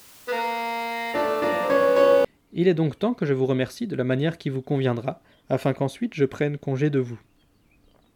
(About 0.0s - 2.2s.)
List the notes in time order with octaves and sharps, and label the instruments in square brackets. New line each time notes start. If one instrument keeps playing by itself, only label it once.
[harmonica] B3
A#3
[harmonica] A3 [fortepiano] D4 D5
[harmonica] A#3 [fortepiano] D4 D5
[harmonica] C4
[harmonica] B3 [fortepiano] C#4 C#5
[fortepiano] C#4 C#5